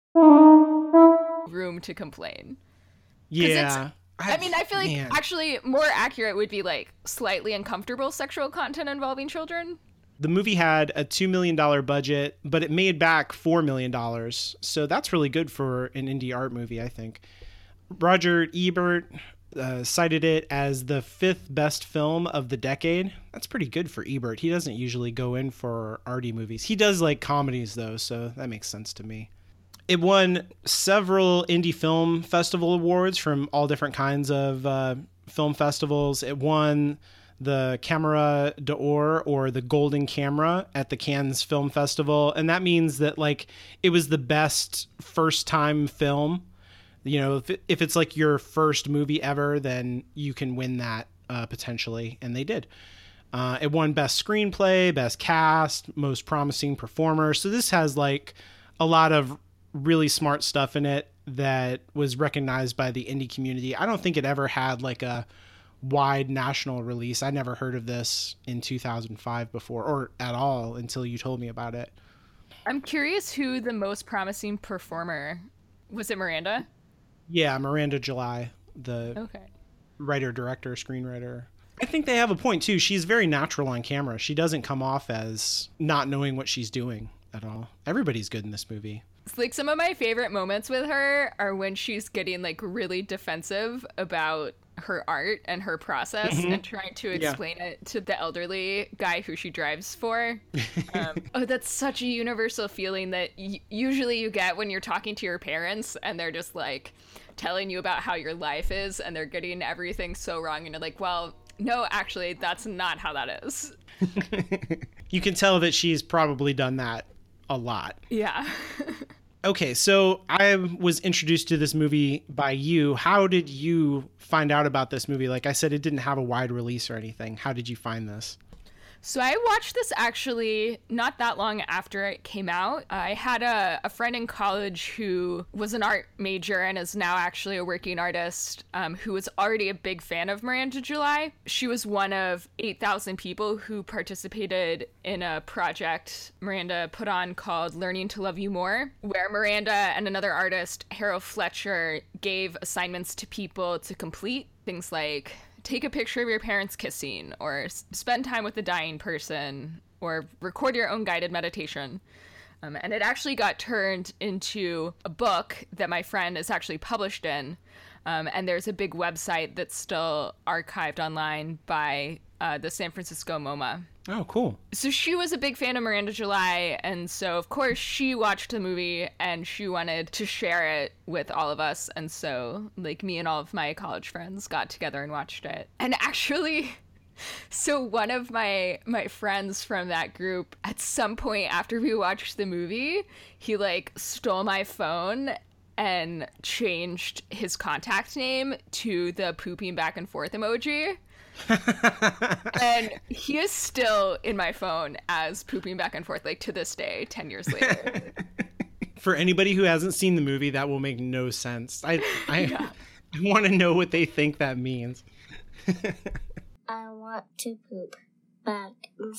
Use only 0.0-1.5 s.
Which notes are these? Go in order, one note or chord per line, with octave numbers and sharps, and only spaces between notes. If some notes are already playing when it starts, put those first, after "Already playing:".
E4
D#4
D4
D#4
E4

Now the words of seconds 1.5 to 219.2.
room to complain. Yeah. I, I mean i feel like man. actually more accurate would be like slightly uncomfortable sexual content involving children. The movie had a $2 million budget but it made back $4 million so that's really good for an indie art movie i think. Roger ebert uh, cited it as the fifth best film of the decade. That's pretty good for Ebert. He doesn't usually go in for arty movies. He does like comedies though, so that makes sense to me. It won several indie film festival awards from all different kinds of uh, film festivals. It won the Camera d'Or or the Golden Camera at the Cannes Film Festival, and that means that like it was the best first time film you know, if, it, if it's like your first movie ever, then you can win that uh, potentially, and they did. Uh, it won best screenplay, best cast, most promising performer. So this has like a lot of really smart stuff in it that was recognized by the indie community. I don't think it ever had like a wide national release. I never heard of this in 2005 before or at all until you told me about it. I'm curious who the most promising performer was it Miranda? Yeah, Miranda July, the okay. writer, director, screenwriter. I think they have a point too. She's very natural on camera. She doesn't come off as not knowing what she's doing at all. Everybody's good in this movie. It's like some of my favorite moments with her are when she's getting like really defensive about her art and her process mm-hmm. and trying to explain yeah. it to the elderly guy who she drives for. Um, oh, that's such a universal feeling that y- usually you get when you're talking to your parents and they're just like, telling you about how your life is and they're getting everything so wrong and you're like, well, no, actually, that's not how that is. you can tell that she's probably done that a lot. Yeah. okay, so I was introduced to this movie by you. How did you find out about this movie? Like I said, it didn't have a wide release or anything. How did you find this? So I watched this actually not that long after it came out. I had a, a friend in college who was an art major and is now actually a working artist um, who was already a big fan of Miranda July. She was one of 8,000 people who participated in a project Miranda put on called Learning to Love You More, where Miranda and another artist, Harrell Fletcher, gave assignments to people to complete things like take a picture of your parents kissing or spend time with a dying person or record your own guided meditation. Um, and it actually got turned into a book that my friend is actually published in. Um, and there's a big website that's still archived online by uh, the San Francisco MoMA. Oh, cool. So she was a big fan of Miranda July, and so of course she watched the movie and she wanted to share it with all of us. And so, like, me and all of my college friends got together and watched it. And actually, so one of my my friends from that group at some point after we watched the movie, he like stole my phone and changed his contact name to the pooping back and forth emoji. and he is still in my phone as pooping back and forth like to this day 10 years later. For anybody who hasn't seen the movie, that will make no sense. I I, yeah. I want to know what they think that means. I want to poop back and